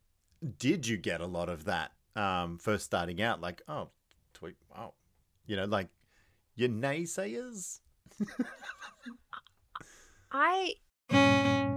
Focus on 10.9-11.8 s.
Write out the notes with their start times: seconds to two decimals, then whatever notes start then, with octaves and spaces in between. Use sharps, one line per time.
11.11 C#2 G2 A#2 C#4